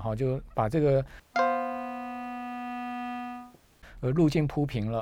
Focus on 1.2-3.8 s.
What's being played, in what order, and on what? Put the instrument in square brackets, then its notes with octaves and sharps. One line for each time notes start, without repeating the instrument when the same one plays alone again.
[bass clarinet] B3 [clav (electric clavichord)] C5 F5